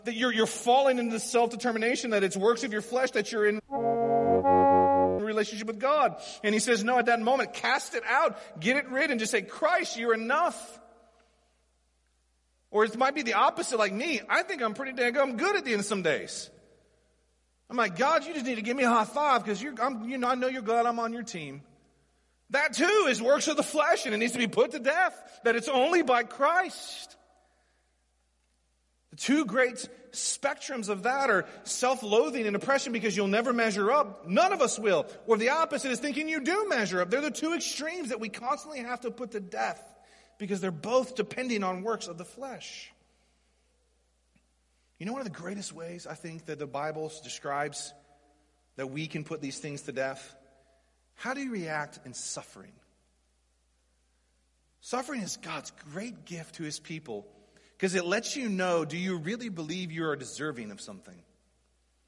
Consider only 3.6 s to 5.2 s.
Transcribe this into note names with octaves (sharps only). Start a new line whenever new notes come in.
C#4
C#3 A#3
C#3
F#2
F#2 C#4
F#2
F#2